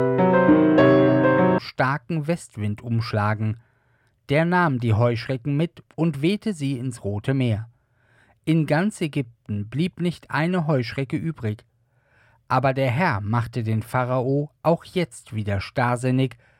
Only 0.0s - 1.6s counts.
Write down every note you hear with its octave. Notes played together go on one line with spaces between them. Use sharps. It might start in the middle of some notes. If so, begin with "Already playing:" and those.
Already playing: C3 B4
F#3
C5
D#3
C3 C#5
C3
C5
F#3